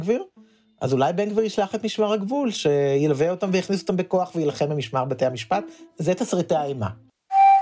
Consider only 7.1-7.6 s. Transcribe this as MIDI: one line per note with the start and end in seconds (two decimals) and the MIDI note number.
7.32 7.55 79